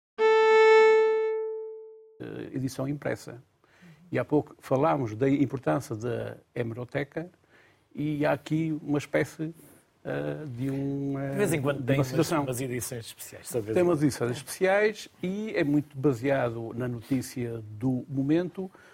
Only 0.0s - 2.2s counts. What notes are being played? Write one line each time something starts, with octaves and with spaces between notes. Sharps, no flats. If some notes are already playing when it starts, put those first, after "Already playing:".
A4